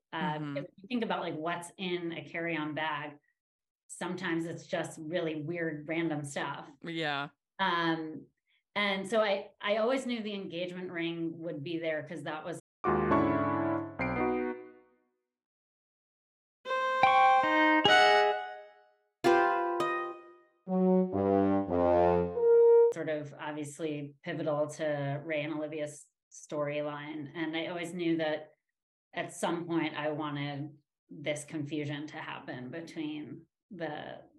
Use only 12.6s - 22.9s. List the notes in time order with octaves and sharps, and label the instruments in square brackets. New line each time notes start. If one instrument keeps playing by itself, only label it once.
[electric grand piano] D#2 G#3 F4 F#4 D6
G#2 D3 C#4 D4 E4 C#6
B1 C4 C7 D7
B3 D#4 F#4
[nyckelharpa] C5
[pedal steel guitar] G5 C#6
D#4
[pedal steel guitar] G#4 D#5 [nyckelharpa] E5 F#5
[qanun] F4 G4 B4 C5
D#5
[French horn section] F#3
G2
F2
A#4